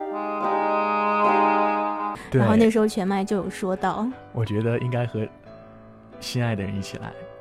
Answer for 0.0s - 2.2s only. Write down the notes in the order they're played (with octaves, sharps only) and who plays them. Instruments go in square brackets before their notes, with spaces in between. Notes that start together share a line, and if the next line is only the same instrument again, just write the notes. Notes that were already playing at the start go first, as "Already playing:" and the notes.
Already playing: [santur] D#4 G4 D5 F5
[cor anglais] G#3
[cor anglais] G#3 [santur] D#4 G4 D5 F5
[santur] D#4 G4 D5 F5
[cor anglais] G#3